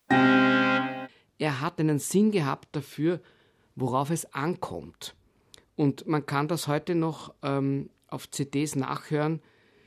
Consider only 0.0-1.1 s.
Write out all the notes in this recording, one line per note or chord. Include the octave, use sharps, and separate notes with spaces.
C3 G#3 C#4 C5 G5 A#6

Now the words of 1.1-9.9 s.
er hat einen Sinn gehabt dafür, worauf es ankommt. Und man kann das heute noch ähm, auf CDs nachhören,